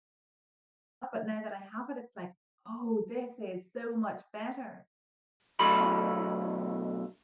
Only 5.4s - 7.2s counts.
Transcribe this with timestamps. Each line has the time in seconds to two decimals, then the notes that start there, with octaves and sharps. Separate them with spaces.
5.59 B1 D3 F#3 A3 B5 C6